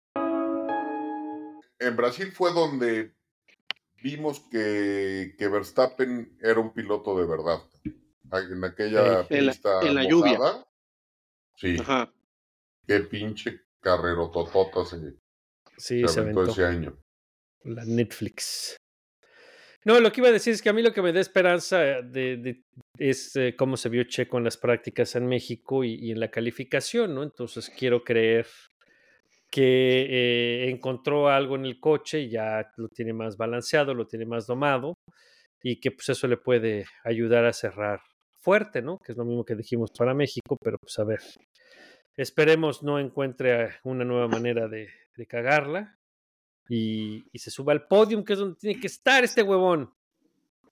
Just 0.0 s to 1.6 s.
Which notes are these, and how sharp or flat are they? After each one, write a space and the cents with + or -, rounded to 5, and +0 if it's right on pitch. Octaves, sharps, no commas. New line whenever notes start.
C#4 +0 E4 +0 D#6 +0
D#4 -30 A4 +0 G#5 +5